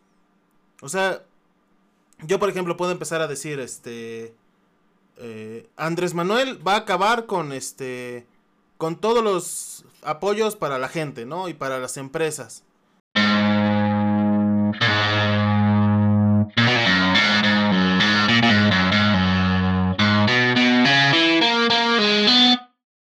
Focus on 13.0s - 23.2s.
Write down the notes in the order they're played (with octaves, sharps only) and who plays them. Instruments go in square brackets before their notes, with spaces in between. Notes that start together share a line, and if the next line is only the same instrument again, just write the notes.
[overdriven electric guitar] G#2
A#2
G#2
A#2
B2
A#2
F#2
G#2
G#2
F#2
G#2
A#2
A#2
G#2
F#2
G#2
F#2
G#2
B2
B2
C#3
E3
A#3
A#3
G#3
B3